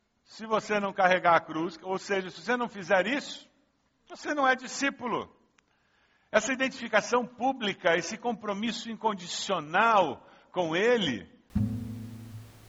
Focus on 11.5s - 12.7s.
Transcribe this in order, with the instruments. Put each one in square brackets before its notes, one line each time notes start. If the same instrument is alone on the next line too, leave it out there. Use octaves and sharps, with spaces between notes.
[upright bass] A2 B3